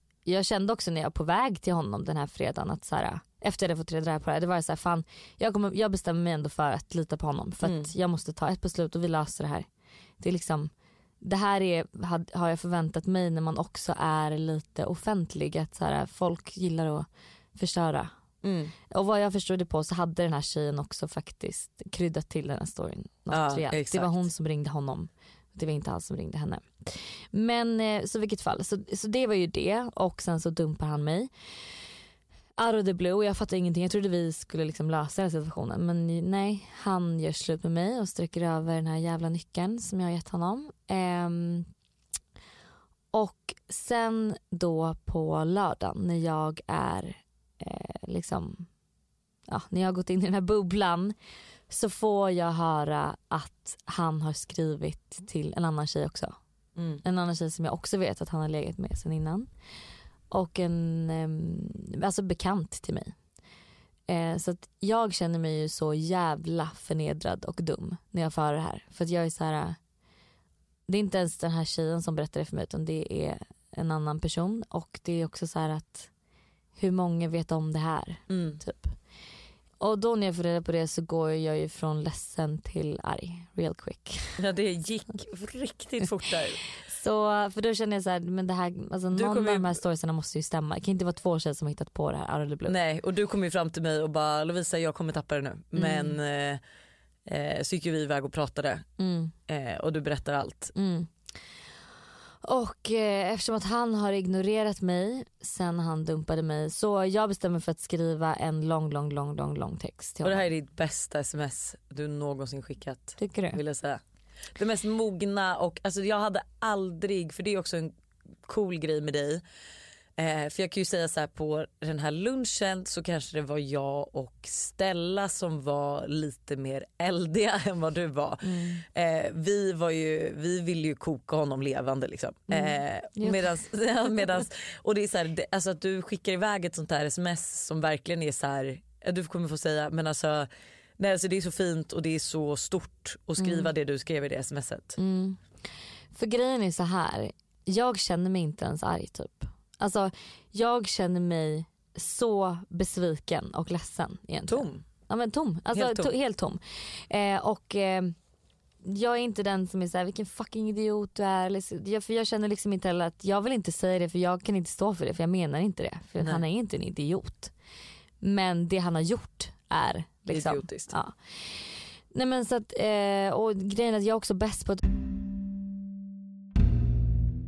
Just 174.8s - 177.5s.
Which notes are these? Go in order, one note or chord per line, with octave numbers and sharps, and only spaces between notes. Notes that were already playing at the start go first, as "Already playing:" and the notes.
G3 C4
A#1 E2